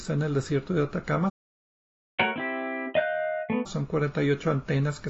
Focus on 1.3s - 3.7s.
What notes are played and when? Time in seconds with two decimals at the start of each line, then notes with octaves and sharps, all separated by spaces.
2.19 A3 F#4 A#4 C#5 F#5
2.36 C4 E4 G4
2.95 D#5 F5 F#6 G6
3.50 A3 B3